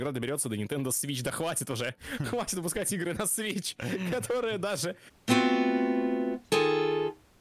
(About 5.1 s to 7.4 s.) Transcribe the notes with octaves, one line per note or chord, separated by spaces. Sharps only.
A3 B3 C4 F4 F#4
D#3 F4 G#4 A4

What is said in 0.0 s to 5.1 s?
игра доберется до Nintendo Switch. Да хватит уже. Хватит выпускать игры на Switch, которые даже